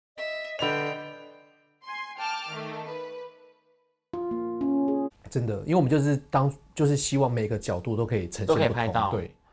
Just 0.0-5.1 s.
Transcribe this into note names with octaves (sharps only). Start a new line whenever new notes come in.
D#5 E5
D3 B4 D5 D#5 G5 B5 F7
G#5 C6
G5 A5 D6 F6
D#3 A3
B4
F4
A#3
C#4
G#4